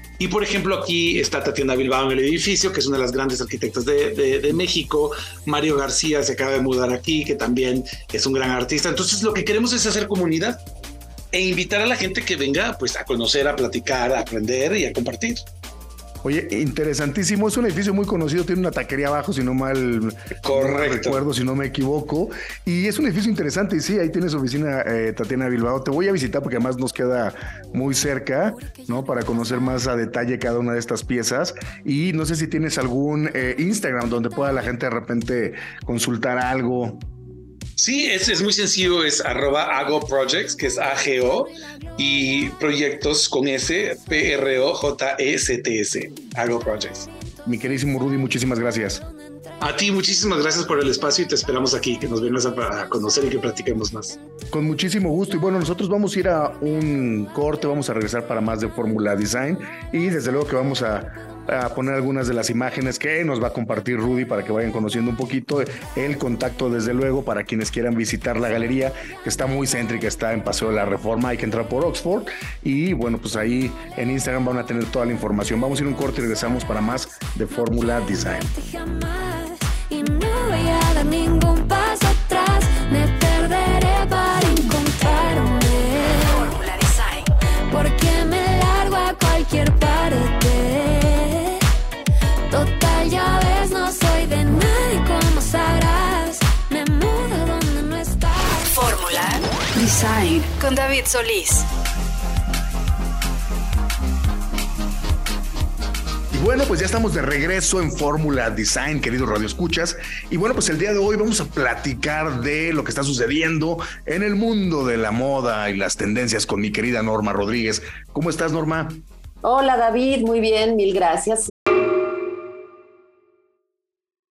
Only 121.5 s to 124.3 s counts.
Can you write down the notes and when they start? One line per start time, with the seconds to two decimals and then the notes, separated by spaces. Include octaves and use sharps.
121.66 F4 F#4 G#4 D#5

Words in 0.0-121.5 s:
Y por ejemplo, aquí está Tatiana Bilbao en el edificio, que es una de las grandes arquitectas de, de, México. Mario García se acaba de mudar aquí, que también es un gran artista. Entonces, lo que queremos es hacer comunidad e invitar a la gente que venga pues a conocer, a platicar, a aprender y a compartir. Oye, interesantísimo. Es un edificio muy conocido, tiene una taquería abajo, si no mal, recuerdo, si no me equivoco. Y es un edificio interesante. Y sí, ahí tiene su oficina eh, Tatiana Bilbao. Te voy a visitar porque además nos queda muy cerca, ¿no? Para conocer más a detalle cada una de estas piezas. Y no sé si tienes algún eh, Instagram donde pueda la gente de repente consultar algo. Sí, es, es muy sencillo, es arroba Ago Projects, que es AGO, y proyectos con S, P-R-O-J-E-C-T-S, Ago Projects. Mi queridísimo Rudy, muchísimas gracias. A ti, muchísimas gracias por el espacio y te esperamos aquí, que nos vengas a, conocer y que platiquemos más. Con muchísimo gusto. Y bueno, nosotros vamos a ir a un corte, vamos a regresar para más de Fórmula Design y desde luego que vamos a, a, poner algunas de las imágenes que nos va a compartir Rudy para que vayan conociendo un poquito el contacto, desde luego, para quienes quieran visitar la galería, que está muy céntrica, está en Paseo de la Reforma, hay que entrar por Oxford. Y bueno, pues ahí en Instagram van a tener toda la información. Vamos a ir un corte y regresamos para más de. Fórmula Design. Porque me largo a cualquier parte. Soy de nadie como sabrás. Me mudo donde no estás. Fórmula Design con David Solís. bueno, pues ya estamos de regreso en Fórmula Design, queridos radioescuchas. Y bueno, pues el día de hoy vamos a platicar de lo que está sucediendo en el mundo de la moda y las tendencias con mi querida Norma Rodríguez. ¿Cómo estás, Norma? Hola David, muy bien, mil gracias.